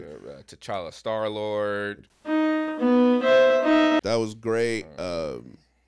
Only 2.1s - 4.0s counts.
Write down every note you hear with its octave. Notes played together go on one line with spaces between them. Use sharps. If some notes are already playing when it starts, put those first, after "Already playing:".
D#4
B3
C5 E5
D#4 E5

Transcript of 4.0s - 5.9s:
That was great. Um,